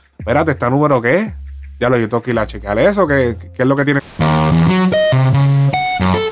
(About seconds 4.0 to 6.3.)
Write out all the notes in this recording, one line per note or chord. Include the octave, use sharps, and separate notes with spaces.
D#2
E2
F#3
D#5
C3
C#3
F#5
F#2
A4